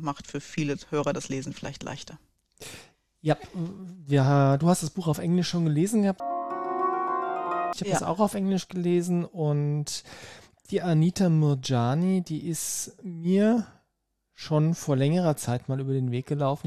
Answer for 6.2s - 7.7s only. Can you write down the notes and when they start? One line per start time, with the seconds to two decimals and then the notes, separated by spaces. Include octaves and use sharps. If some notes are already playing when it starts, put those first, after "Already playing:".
Already playing: A#3 C#4 D#4
6.30 F4
6.49 F3 F#4
6.64 C4 F#4
6.79 F#4
6.88 C4 A#4
7.07 D#4 C5
7.22 F3 F5
7.36 D#5
7.46 F3
7.51 D#5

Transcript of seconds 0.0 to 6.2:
Macht für viele Hörer das Lesen vielleicht leichter. Ja, ja, du hast das Buch auf Englisch schon gelesen gehabt.